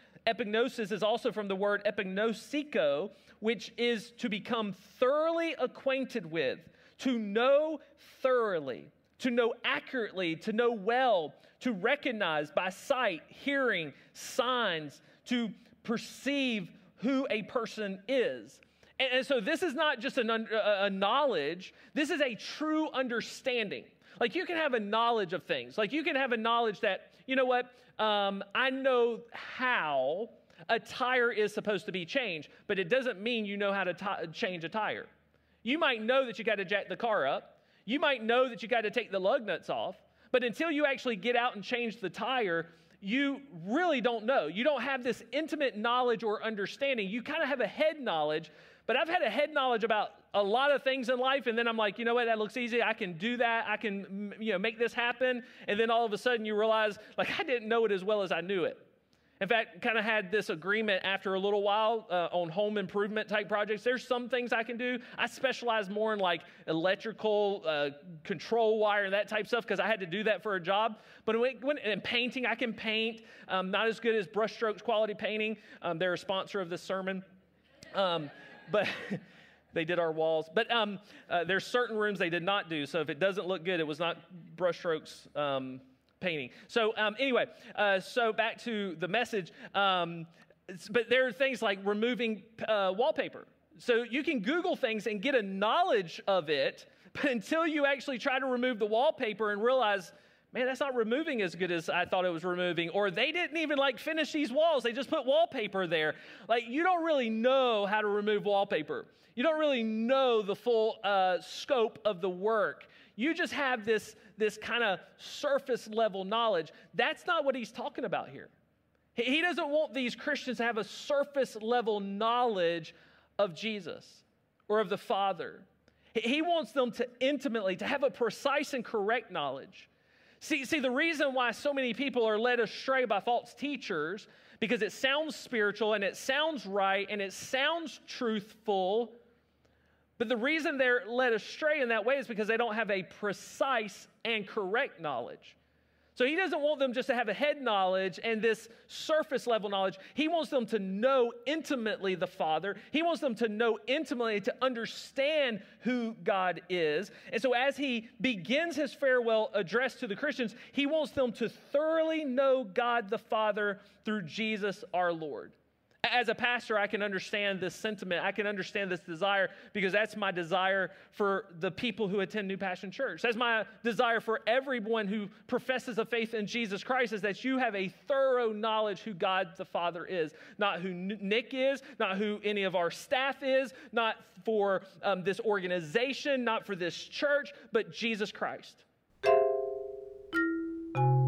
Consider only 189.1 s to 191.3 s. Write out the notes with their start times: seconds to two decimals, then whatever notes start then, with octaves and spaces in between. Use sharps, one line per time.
189.23 G4 G#4 C5 E5 F5 C6
190.33 E4 F6 A#6
190.95 C3 F#4 G#5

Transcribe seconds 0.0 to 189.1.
Epignosis is also from the word epignosiko, which is to become thoroughly acquainted with, to know thoroughly, to know accurately, to know well, to recognize by sight, hearing, signs, to perceive who a person is. And, and so this is not just an, a, a knowledge, this is a true understanding. Like you can have a knowledge of things. Like you can have a knowledge that, you know what, um, I know how a tire is supposed to be changed, but it doesn't mean you know how to t- change a tire. You might know that you got to jack the car up. You might know that you got to take the lug nuts off. But until you actually get out and change the tire, you really don't know. You don't have this intimate knowledge or understanding. You kind of have a head knowledge, but I've had a head knowledge about a lot of things in life, and then I'm like, you know what, that looks easy. I can do that. I can, you know, make this happen. And then all of a sudden you realize, like, I didn't know it as well as I knew it. In fact, kind of had this agreement after a little while uh, on home improvement type projects. There's some things I can do. I specialize more in like electrical uh, control wire and that type stuff because I had to do that for a job. But when, when in painting, I can paint. Um, not as good as Brushstrokes Quality Painting. Um, they're a sponsor of this sermon. Um, but they did our walls. But um, uh, there's certain rooms they did not do. So if it doesn't look good, it was not brushstrokes um, painting. So um, anyway, uh, so back to the message. Um, but there are things like removing uh, wallpaper. So you can Google things and get a knowledge of it, but until you actually try to remove the wallpaper and realize, man, that's not removing as good as I thought it was removing, or they didn't even like finish these walls, they just put wallpaper there. Like you don't really know how to remove wallpaper. You don't really know the full uh, scope of the work. You just have this, this kind of surface level knowledge. That's not what he's talking about here. He doesn't want these Christians to have a surface level knowledge of Jesus or of the Father. He wants them to intimately, to have a precise and correct knowledge. See, see, the reason why so many people are led astray by false teachers, because it sounds spiritual and it sounds right and it sounds truthful, but the reason they're led astray in that way is because they don't have a precise and correct knowledge. So he doesn't want them just to have a head knowledge and this surface level knowledge. He wants them to know intimately the Father. He wants them to know intimately to understand who God is. And so as he begins his farewell address to the Christians, he wants them to thoroughly know God the Father through Jesus our Lord. As a pastor, I can understand this sentiment. I can understand this desire because that's my desire for the people who attend New Passion Church. That's my desire for everyone who professes a faith in Jesus Christ is that you have a thorough knowledge who God the Father is. Not who Nick is, not who any of our staff is, not for um, this organization, not for this church, but Jesus Christ.